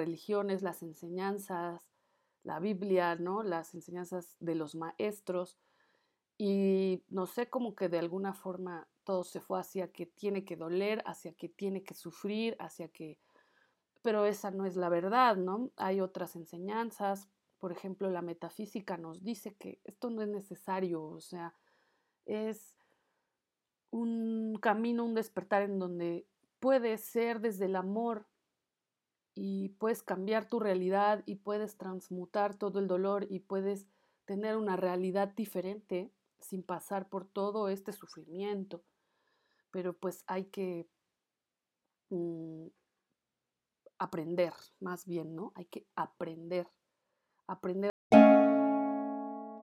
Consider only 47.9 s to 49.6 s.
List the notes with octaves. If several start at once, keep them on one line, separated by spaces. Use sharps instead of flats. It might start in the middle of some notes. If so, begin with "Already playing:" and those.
A3 C#4 D#5 F5 F#5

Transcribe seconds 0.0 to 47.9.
religiones, las enseñanzas, la Biblia, ¿no? Las enseñanzas de los maestros y no sé, como que de alguna forma todo se fue hacia que tiene que doler, hacia que tiene que sufrir, hacia que... Pero esa no es la verdad, ¿no? Hay otras enseñanzas, por ejemplo, la metafísica nos dice que esto no es necesario, o sea, es un camino, un despertar en donde puedes ser desde el amor y puedes cambiar tu realidad y puedes transmutar todo el dolor y puedes tener una realidad diferente sin pasar por todo este sufrimiento. Pero pues hay que mm, aprender, más bien, ¿no? Hay que aprender, aprender